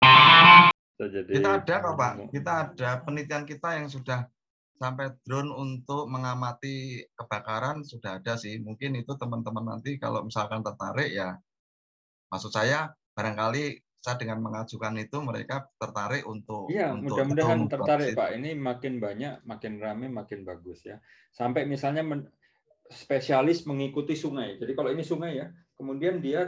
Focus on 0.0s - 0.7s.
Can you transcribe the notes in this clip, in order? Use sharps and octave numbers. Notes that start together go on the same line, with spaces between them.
C3
D3
E3
F3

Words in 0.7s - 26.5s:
Jadi kita ada kok pak. kita ada penelitian kita yang sudah sampai drone untuk mengamati kebakaran sudah ada sih. Mungkin itu teman-teman nanti kalau misalkan tertarik ya maksud saya barangkali saya dengan mengajukan itu mereka tertarik untuk Iya, mudah-mudahan tertarik Pak. Ini makin banyak, makin ramai, makin bagus ya. Sampai misalnya men, spesialis mengikuti sungai. Jadi kalau ini sungai ya, kemudian dia